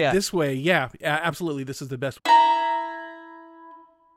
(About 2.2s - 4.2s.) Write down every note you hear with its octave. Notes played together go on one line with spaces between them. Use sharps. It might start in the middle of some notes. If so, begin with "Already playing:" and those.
E4 A#5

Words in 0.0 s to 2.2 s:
Yeah. this way, yeah, absolutely, this is the best